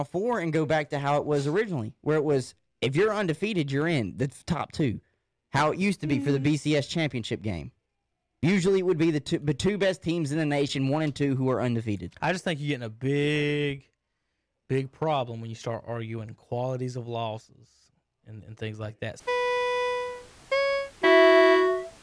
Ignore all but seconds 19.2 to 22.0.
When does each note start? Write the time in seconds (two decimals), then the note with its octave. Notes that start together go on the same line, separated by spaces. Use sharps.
19.28 B4
20.52 C#5
21.04 E4 F#4 E5